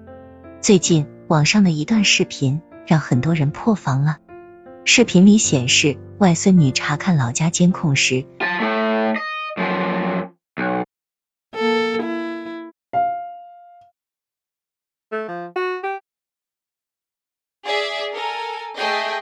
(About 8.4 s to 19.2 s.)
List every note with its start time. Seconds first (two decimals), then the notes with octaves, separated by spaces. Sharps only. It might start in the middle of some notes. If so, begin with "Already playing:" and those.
8.41 F4 A5
8.60 A3 E4
9.16 D#5
9.57 F#2 F3
10.58 B1
11.55 A#3 A4
12.02 E4
12.93 F5
15.12 A3
15.28 F3
15.56 F#4
15.83 G4
17.65 G#4 D5 E5
18.13 A4 A#4 G#5
18.76 A3 G#4 D#5 G5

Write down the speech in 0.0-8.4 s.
最近网上的一段视频让很多人破防了。视频里显示，外孙女查看老家监控时，